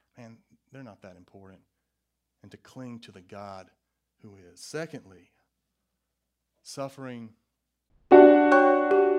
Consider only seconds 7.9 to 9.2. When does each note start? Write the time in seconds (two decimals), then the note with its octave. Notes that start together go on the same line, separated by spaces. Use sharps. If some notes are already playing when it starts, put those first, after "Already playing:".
8.11 D4 F#4 G4
8.52 C#5 G5 C#6 F#6
8.91 G4